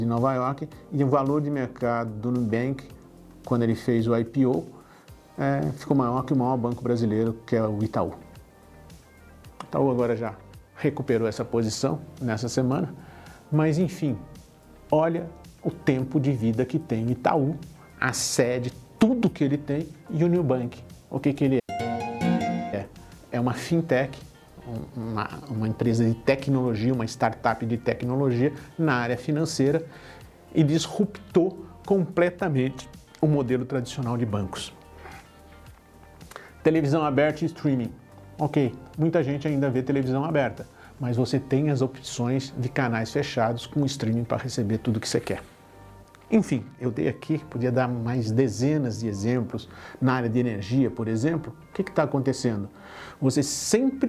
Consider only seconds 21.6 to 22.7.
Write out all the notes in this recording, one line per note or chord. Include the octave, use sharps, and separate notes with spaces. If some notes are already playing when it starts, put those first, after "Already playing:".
F5
A#2 F#5
G#5
F3 A#3 D#4 F#5
F5